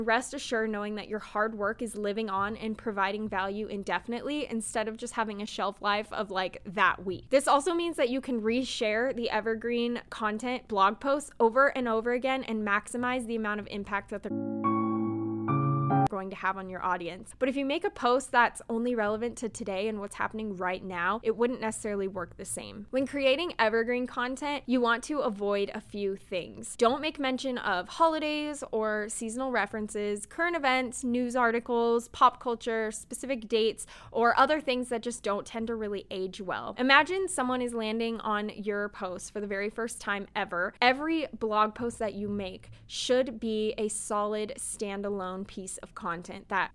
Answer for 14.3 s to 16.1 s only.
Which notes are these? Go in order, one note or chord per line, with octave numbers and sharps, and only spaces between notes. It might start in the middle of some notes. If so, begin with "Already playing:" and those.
Already playing: A2 C#4
A2 C#6
A2
C#3 D6
C#3 G5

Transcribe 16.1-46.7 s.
going to have on your audience. But if you make a post that's only relevant to today and what's happening right now, it wouldn't necessarily work the same. When creating evergreen content, you want to avoid a few things. Don't make mention of holidays or seasonal references, current events, news articles, pop culture, specific dates, or other things that just don't tend to really age well. Imagine someone is landing on your post for the very first time ever. Every blog post that you make should be a solid standalone piece of content that